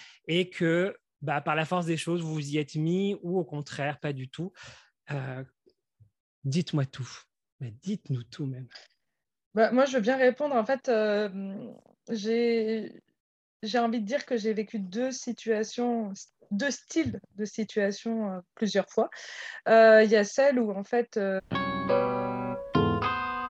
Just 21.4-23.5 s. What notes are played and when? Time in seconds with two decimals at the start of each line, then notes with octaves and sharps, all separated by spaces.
21.52 C2 F#2 C#5
21.89 B2 G3 B4 C#5
22.75 E2 G#2 F4 A4
23.02 B3 G#4 C5 D#6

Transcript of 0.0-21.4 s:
et que bah, par la force des choses, vous vous y êtes mis ou au contraire, pas du tout? Dites-moi tout. Mais dites-nous tout même. Bah, moi, je veux bien répondre. En fait, euh, j'ai envie de dire que j'ai vécu deux situations, deux styles de situations euh, plusieurs fois. Euh, il y a celle où, en fait,